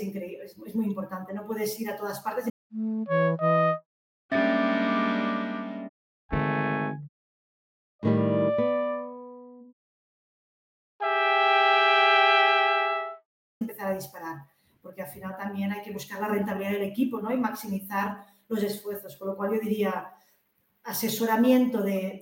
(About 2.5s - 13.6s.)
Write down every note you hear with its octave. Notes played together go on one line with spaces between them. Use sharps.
A3
E3 C#5
E3 D#5
G3 G#3 A#3 C#4 D4 G4 E5 A6
G#1 D3 E3 A3 G#5
A2 D#3 G3 D5
B3
G4 G#4 E5 G5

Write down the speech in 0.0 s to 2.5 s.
increíble, es, muy importante, no puedes ir a todas partes y